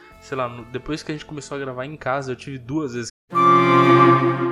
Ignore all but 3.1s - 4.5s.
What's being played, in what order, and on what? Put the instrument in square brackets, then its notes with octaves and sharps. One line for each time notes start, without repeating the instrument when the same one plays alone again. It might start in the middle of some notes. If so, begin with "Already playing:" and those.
[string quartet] C3 F3 C#4 [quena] D6